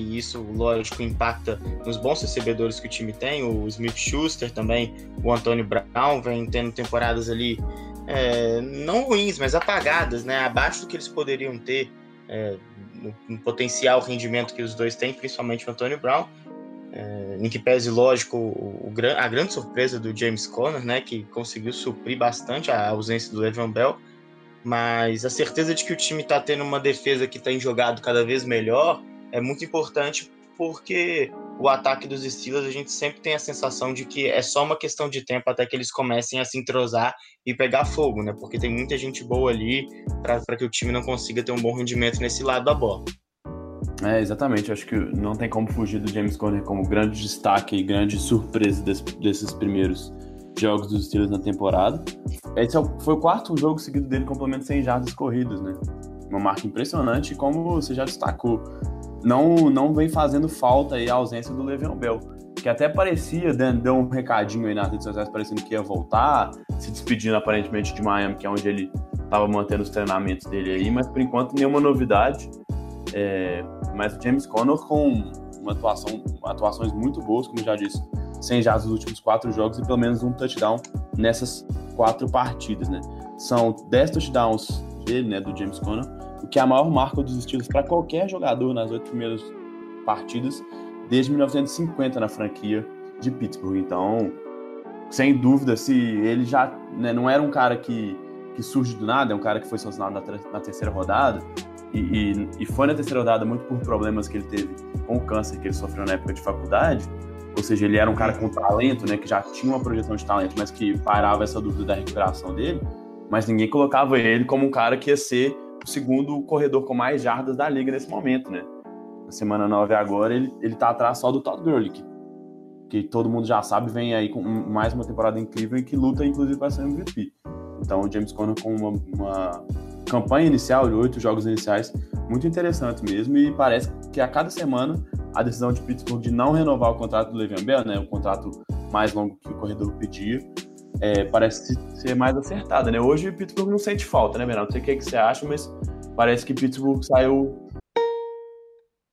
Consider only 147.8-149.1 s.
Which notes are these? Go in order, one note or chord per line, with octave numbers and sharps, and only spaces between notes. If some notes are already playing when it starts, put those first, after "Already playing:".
A#4